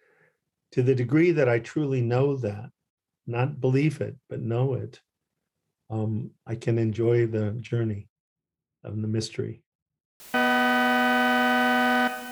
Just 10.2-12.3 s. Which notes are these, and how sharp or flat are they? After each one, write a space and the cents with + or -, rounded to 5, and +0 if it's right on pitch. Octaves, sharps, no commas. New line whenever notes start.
B3 -15 D#5 +0 F#5 +35